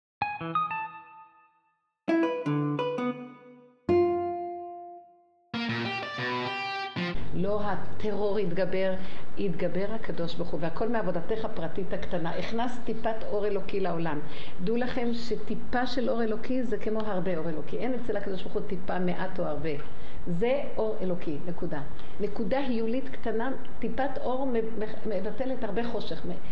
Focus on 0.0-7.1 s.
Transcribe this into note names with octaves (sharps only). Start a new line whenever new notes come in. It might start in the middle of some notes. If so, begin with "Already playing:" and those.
G#5
E3
D#6
A5
E4
B4
D3
B4
B3
F4
A#3
A#2
G4
D5
B2
G4
F3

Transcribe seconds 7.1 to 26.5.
לא הטרור יתגבר, יתגבר הקדוש ברוך הוא, והכל מעבודתך הפרטית הקטנה. הכנסת טיפת אור אלוקי לעולם. דעו לכם שטיפה של אור אלוקי זה כמו הרבה אור אלוקי. אין אצל הקדוש ברוך הוא טיפה מעט או הרבה. זה אור אלוקי, נקודה. נקודה היולית קטנה, טיפת אור מבטלת הרבה חושך,